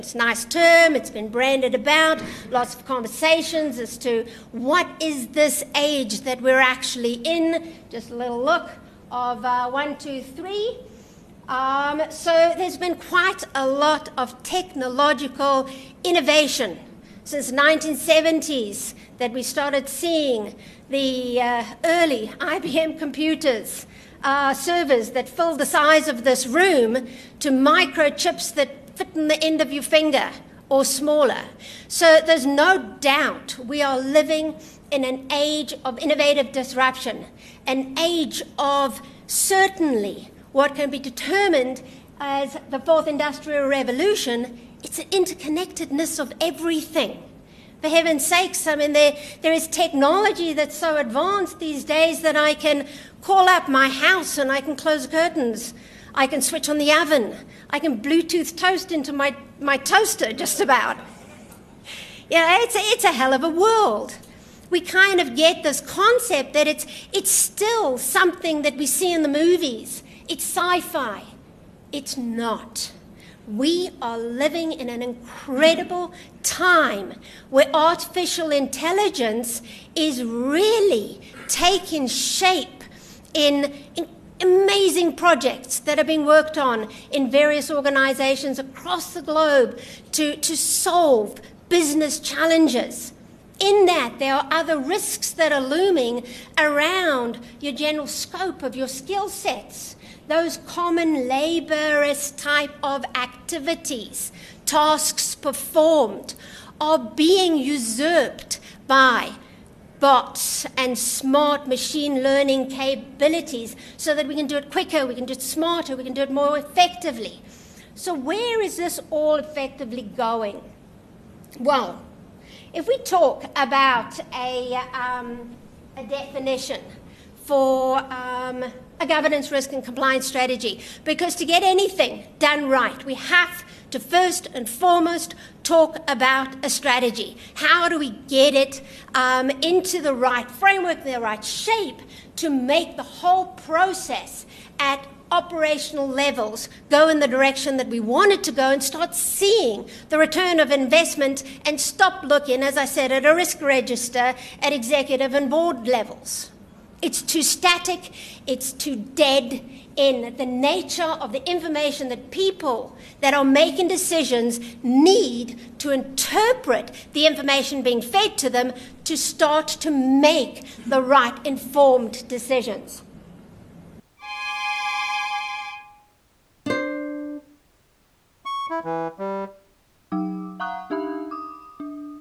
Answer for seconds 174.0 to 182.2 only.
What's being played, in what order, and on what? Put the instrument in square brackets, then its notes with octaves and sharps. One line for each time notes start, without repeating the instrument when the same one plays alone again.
[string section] G#5 C6 D6
[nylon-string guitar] D4 C5
[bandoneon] C#6
E4
E3
G3
[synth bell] F#3 D#4 D6
F5 F#5 A#5 C#6 D#6 F#6
D4 D#4 G4 E5 F5 B5
D6 D#6
D4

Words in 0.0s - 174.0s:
It's a nice term, it's been branded about, lots of conversations as to what is this age that we're actually in. Just a little look of uh, one, two, three. Um, so there's been quite a lot of technological innovation since 1970s that we started seeing the uh, early IBM computers, uh, servers that fill the size of this room, to microchips that fit in the end of your finger or smaller. So there's no doubt we are living in an age of innovative disruption, an age of certainly what can be determined as the fourth industrial revolution. It's an interconnectedness of everything. For heaven's sakes, I mean, there, there is technology that's so advanced these days that I can call up my house and I can close curtains. I can switch on the oven. I can Bluetooth toast into my, my toaster, just about. Yeah, it's a, it's a hell of a world we kind of get this concept that it's, it's still something that we see in the movies. It's sci fi. It's not. We are living in an incredible time where artificial intelligence is really taking shape in, in amazing projects that are being worked on in various organizations across the globe to, to solve business challenges in that, there are other risks that are looming around your general scope of your skill sets. Those common laborist type of activities, tasks performed, are being usurped by bots and smart machine learning capabilities so that we can do it quicker, we can do it smarter, we can do it more effectively. So, where is this all effectively going? Well, if we talk about a, um, a definition for um, a governance, risk, and compliance strategy, because to get anything done right, we have to first and foremost talk about a strategy. How do we get it um, into the right framework, the right shape to make the whole process at operational levels go in the direction that we want it to go and start seeing the return of investment and stop looking, as I said, at a risk register at executive and board levels. It's too static, it's too dead in the nature of the information that people that are making decisions need to interpret the information being fed to them to start to make the right informed decisions.